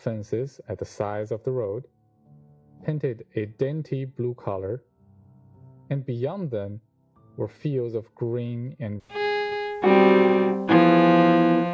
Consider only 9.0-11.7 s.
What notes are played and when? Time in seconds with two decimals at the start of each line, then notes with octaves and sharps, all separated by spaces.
9.12 G#4
9.84 B1 G3 C4 F#4
10.69 E3 F3 B3